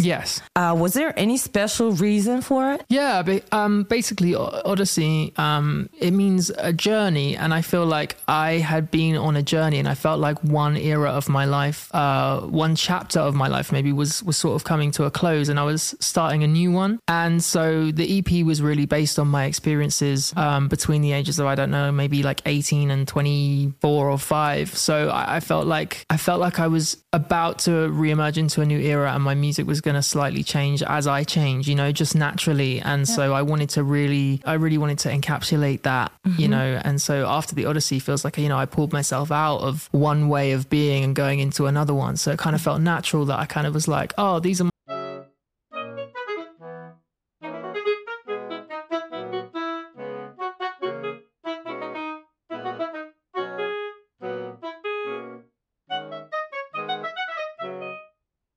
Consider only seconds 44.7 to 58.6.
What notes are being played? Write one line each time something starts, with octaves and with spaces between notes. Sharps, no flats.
C#3 F#3 C#4 E5
A#2 A#3 C#4 D#5
C#5
B4
G#4
E4
E3 B3
E3 A#3 C#4 D#4
E4
F#4
G#4
G#4
A#4
B2 G#3 B3 G#4
E4
D#4
E4
A#2 F#3 B3 E4
F#4
E4
C#3 G#3 B3
F#4
F#4
C#3 E3 A#3 C#4 F#4
G#4
E4
B2 G#3 C#4 E4
D#4
D#4
A#2 G#3 B3 E4
F#4
E4
D#4
B2 F#3 C#4 F#4
G#4
A#2 F#3 B3
E4
G#4
B2 A#3 C#4
D#3 G#3 C#4 F#5
E5
D#5
C#5
D#3 G#3 B3 D#5
F#5
E5
F#5
E5
D#5
C#3 F#3 B3 E5
D#5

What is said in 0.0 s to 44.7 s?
Yes. Uh, was there any special reason for it? Yeah, but um, basically, Odyssey, um, it means a journey. And I feel like I had been on a journey and I felt like one era of my life, uh, one chapter of my life maybe was, was sort of coming to a close and I was starting a new one. And so the EP was really based on my experiences um, between the ages of, I don't know, maybe like 18 and 24 or 5. So I, I felt like I felt like I was about to reemerge into a new era and my music was going to slightly change as I change, you know, just naturally. And so I wanted to really, I really wanted to encapsulate that, you know. And so after the Odyssey, feels like, you know, I pulled myself out of one way of being and going into another one. So it kind of felt natural that I kind of was like, oh, these are